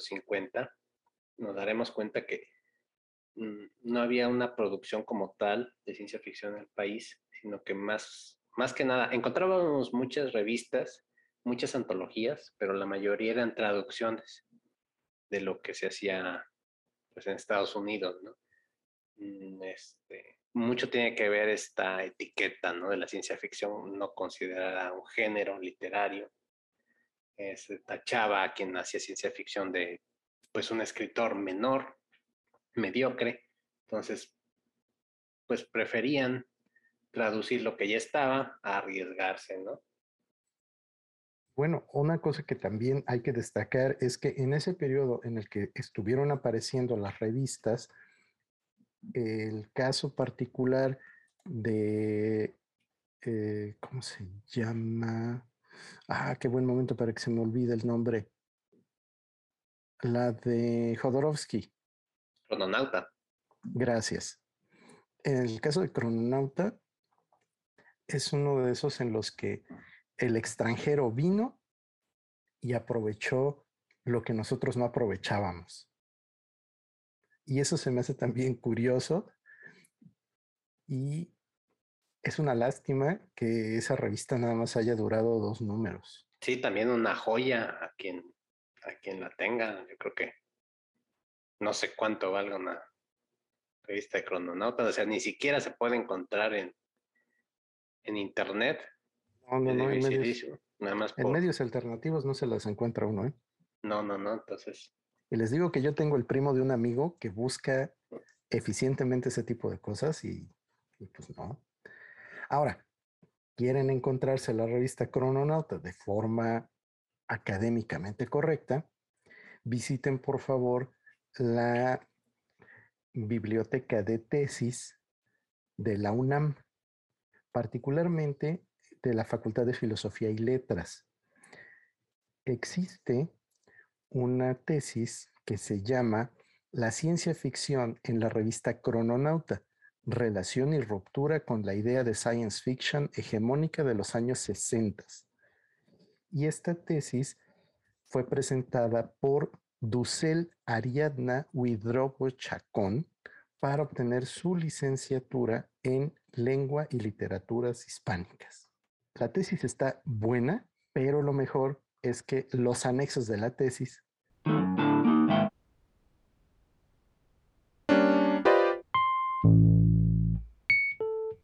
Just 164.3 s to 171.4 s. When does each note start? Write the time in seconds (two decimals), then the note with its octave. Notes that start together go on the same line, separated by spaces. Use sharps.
164.46 D#3 A3
164.58 F#2
164.78 A2 D3 A5
165.05 A#3 D#4
165.28 D#2 G#2 E5 G5
167.89 G3 A#3 C#4 D4
168.45 F4 G4 B4 C5 D5 D#5
168.94 C6
169.44 A1
170.70 C#7
171.01 A4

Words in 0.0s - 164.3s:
50, nos daremos cuenta que no había una producción como tal de ciencia ficción en el país, sino que más, más que nada, encontrábamos muchas revistas, muchas antologías, pero la mayoría eran traducciones de lo que se hacía pues, en Estados Unidos, ¿no? Mm, este, mucho tiene que ver esta etiqueta, ¿no? De la ciencia ficción no considerada un género literario. Se tachaba a quien hacía ciencia ficción de, pues, un escritor menor, mediocre. Entonces, pues preferían traducir lo que ya estaba a arriesgarse, ¿no? Bueno, una cosa que también hay que destacar es que en ese periodo en el que estuvieron apareciendo las revistas, el caso particular de, eh, ¿cómo se llama? Ah, qué buen momento para que se me olvide el nombre. La de Jodorowsky. Crononauta. Gracias. En el caso de Crononauta, es uno de esos en los que el extranjero vino y aprovechó lo que nosotros no aprovechábamos. Y eso se me hace también curioso y es una lástima que esa revista nada más haya durado dos números. Sí, también una joya a quien, a quien la tenga. Yo creo que no sé cuánto valga una revista de crononautas, o sea, ni siquiera se puede encontrar en, en internet. No, no, no, en medios, nada más en medios alternativos no se las encuentra uno, ¿eh? No, no, no, entonces. Y les digo que yo tengo el primo de un amigo que busca eficientemente ese tipo de cosas y, y pues no. Ahora, quieren encontrarse la revista Crononauta de forma académicamente correcta, visiten por favor la biblioteca de tesis de la UNAM, particularmente de la Facultad de Filosofía y Letras. Existe una tesis que se llama La ciencia ficción en la revista Crononauta, relación y ruptura con la idea de science fiction hegemónica de los años 60. Y esta tesis fue presentada por Dussel Ariadna Huidrobo Chacón para obtener su licenciatura en lengua y literaturas hispánicas. la tesis está buena, pero lo mejor es que los anexos de la tesis